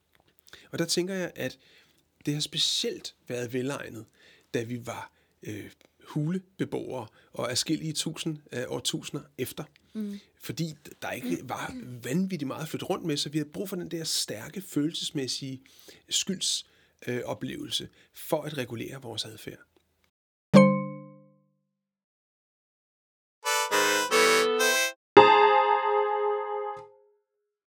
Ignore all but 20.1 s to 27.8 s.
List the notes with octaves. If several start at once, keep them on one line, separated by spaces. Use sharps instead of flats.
D3 G3 D4 C5 C6 C#7
A4 B4 D5
G#2 D#3 B4 C5
E3 G3 B3 A4 C#5
E4 C5 G5
G#4 C5 A5 A#5